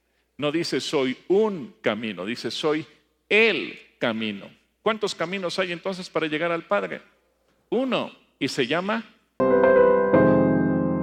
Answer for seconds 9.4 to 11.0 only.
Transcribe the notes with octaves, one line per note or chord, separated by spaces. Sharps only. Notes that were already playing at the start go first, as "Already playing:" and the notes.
Already playing: C2 C3 G3 B3 C5
B4
C5
B4
F2 C3 D#3 G#3 C5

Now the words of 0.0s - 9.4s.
No dice soy un camino, dice soy el camino. ¿Cuántos caminos hay entonces para llegar al Padre? Uno, y se llama